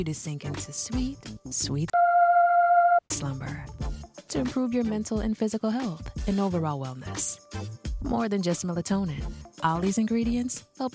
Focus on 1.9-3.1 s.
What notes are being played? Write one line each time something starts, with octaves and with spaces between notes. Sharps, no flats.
F5